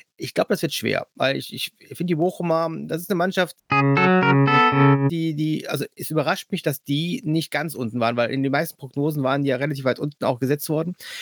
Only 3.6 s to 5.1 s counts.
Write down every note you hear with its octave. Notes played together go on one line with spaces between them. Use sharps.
C#3 G#4
F#3 A4
C#3 A#4
B3 A4
C#3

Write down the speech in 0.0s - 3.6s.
ich glaube, das wird schwer, weil ich, ich finde die Bochumer, das ist eine Mannschaft,